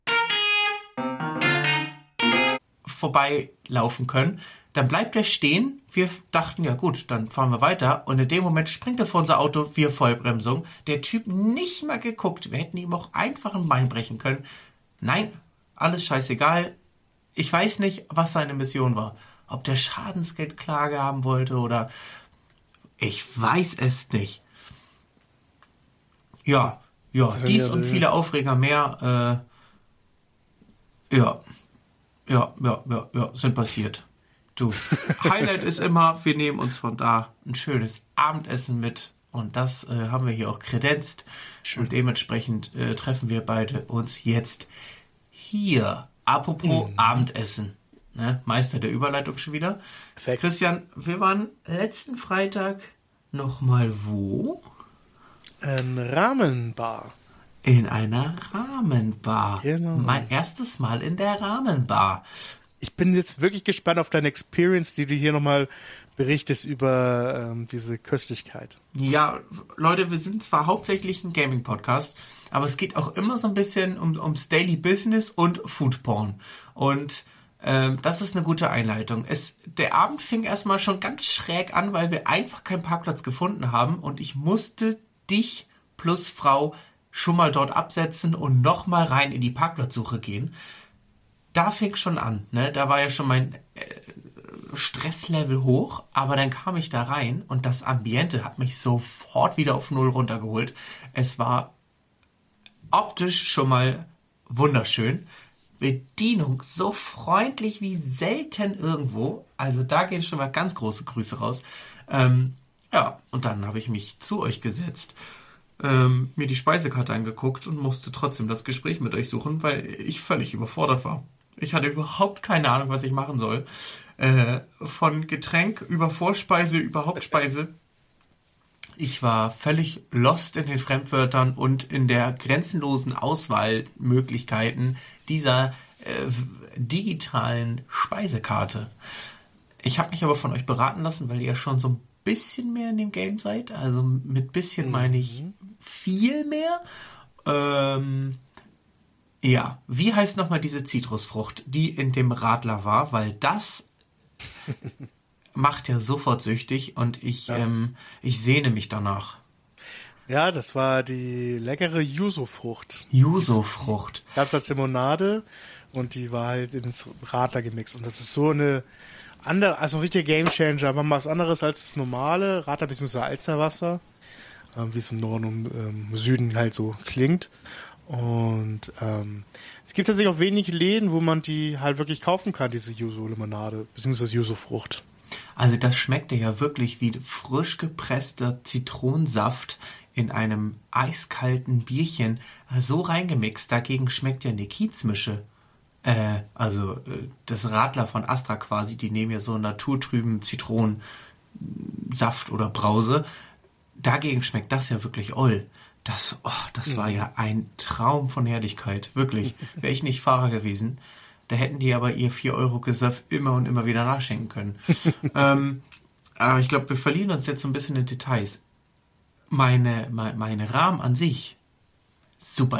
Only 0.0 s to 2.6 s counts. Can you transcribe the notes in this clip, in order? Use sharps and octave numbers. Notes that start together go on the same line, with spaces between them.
A#4
G#4
C3
D#3
C3
D3 F4
D#4
A#2 A#4
C3 G#4